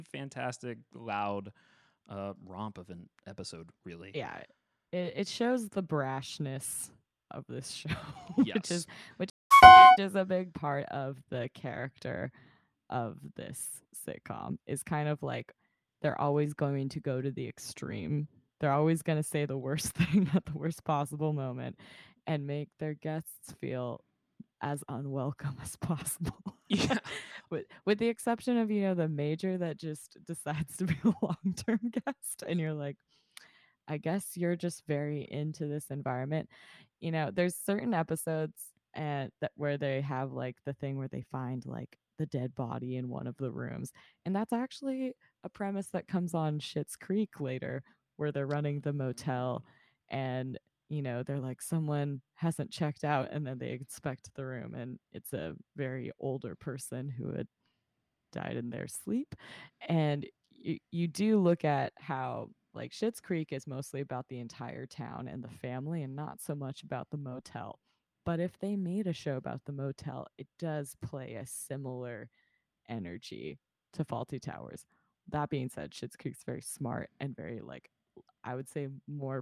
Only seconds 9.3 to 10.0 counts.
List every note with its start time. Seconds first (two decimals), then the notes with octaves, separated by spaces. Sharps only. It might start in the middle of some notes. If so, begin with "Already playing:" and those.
9.52 C#6
9.62 F#5 C6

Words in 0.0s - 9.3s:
fantastic, loud uh, romp of an episode. Really, yeah it, it shows the brashness of this show which is which